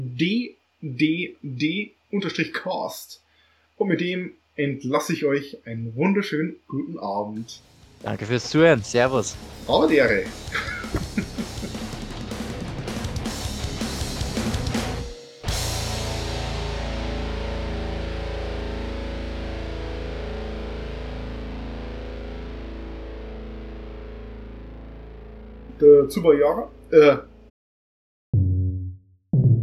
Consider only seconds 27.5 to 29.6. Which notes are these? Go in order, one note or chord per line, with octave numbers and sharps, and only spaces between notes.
F#2
B2
A2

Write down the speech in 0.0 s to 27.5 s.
ddd-cast. Und mit dem entlasse ich euch einen wunderschönen guten Abend. Danke fürs Zuhören. Servus. Aber Ehre. Der Zubayara, äh,